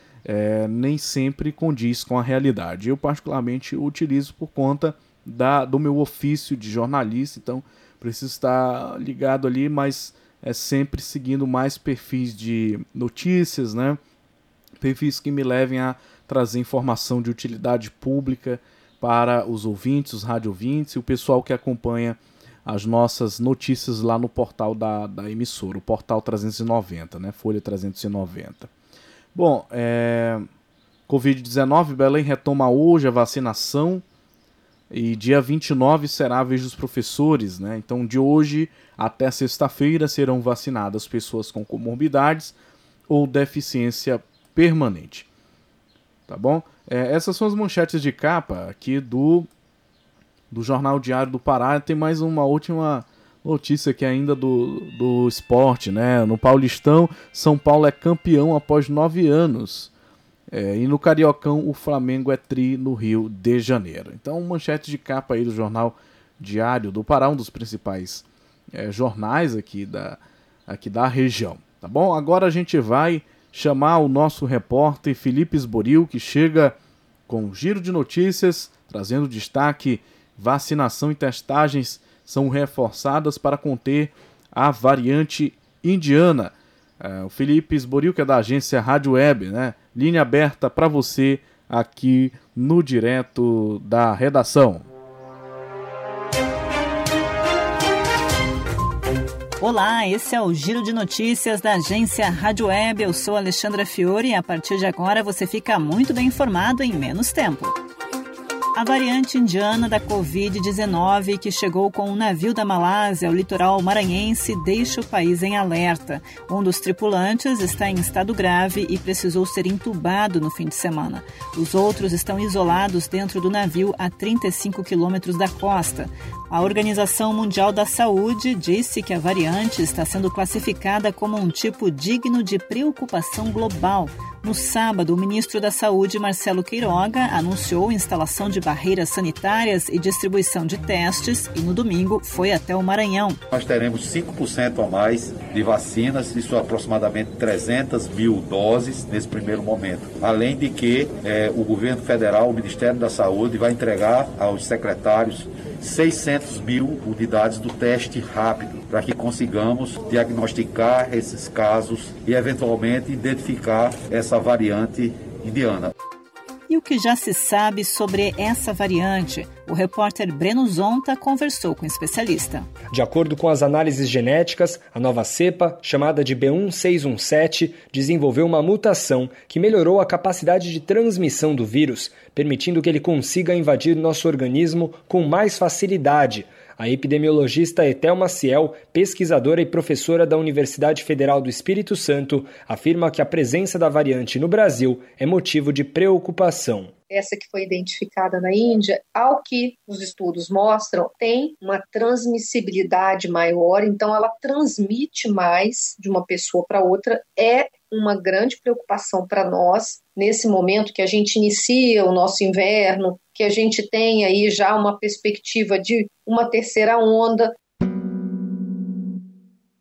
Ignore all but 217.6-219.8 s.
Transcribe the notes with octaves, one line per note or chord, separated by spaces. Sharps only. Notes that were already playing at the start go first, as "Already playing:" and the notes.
F#3 G3 A#3 B3